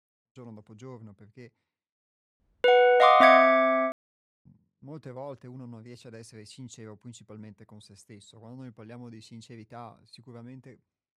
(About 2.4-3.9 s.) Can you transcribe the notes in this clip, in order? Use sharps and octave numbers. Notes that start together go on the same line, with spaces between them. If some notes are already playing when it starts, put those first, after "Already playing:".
B4 F#5
D#5 F5 F#5 C6 D6 D#6
C4 E5 D6 G#6 C#7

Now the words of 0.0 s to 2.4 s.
giorno dopo giorno, perché